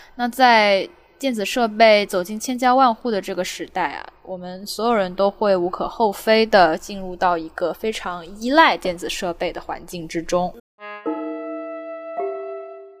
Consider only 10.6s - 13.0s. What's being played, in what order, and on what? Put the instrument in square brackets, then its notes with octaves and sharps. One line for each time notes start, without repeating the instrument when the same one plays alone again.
[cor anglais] G#3
[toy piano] D#4 A#4 [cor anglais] E5
[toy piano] G4 F5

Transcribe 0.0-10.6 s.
那在电子设备走进千家万户的这个时代啊，我们所有人都会无可厚非的进入到一个非常依赖电子设备的环境之中。